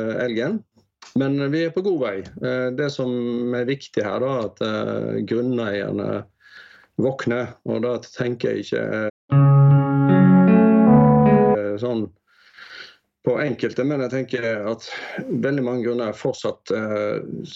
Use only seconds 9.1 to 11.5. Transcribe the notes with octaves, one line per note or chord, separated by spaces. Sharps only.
C#3 C#4
C#3
F#3
A3
D2 B3
G#3